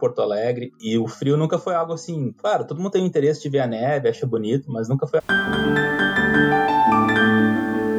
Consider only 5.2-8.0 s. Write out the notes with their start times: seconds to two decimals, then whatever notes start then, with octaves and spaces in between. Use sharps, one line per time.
5.29 G3 G6
5.46 D2
5.53 G6
5.65 D3
5.76 A6
5.82 D4
5.99 G3 G6
6.16 D2 A6
6.34 D3 G6
6.52 D4 G5
6.68 D4 A5
6.87 A2
6.92 D6
7.03 A3
7.09 A6
7.16 G6
7.21 A2
7.39 D4
7.56 A2
7.73 A3